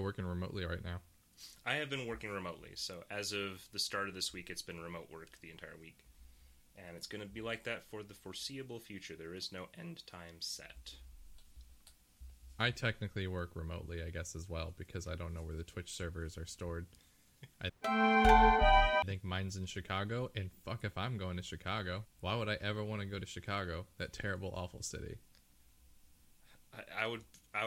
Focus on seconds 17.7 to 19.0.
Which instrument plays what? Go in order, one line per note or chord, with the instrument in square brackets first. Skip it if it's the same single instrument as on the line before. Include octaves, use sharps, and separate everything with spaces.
[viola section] A3 G5 C6 [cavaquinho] E5
[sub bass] E1 [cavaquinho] F#5 A5
[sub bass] D1 [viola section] D#5 G5 B5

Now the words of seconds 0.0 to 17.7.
working remotely right now? I have been working remotely, so as of the start of this week, it's been remote work the entire week. And it's going to be like that for the foreseeable future. There is no end time set. I technically work remotely, I guess, as well, because I don't know where the Twitch servers are stored. I